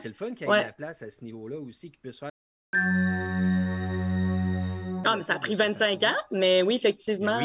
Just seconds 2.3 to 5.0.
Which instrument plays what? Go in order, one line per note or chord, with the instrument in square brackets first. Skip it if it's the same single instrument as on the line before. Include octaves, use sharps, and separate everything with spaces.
[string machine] F#2 A#6 [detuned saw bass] F#3 [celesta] G6 A6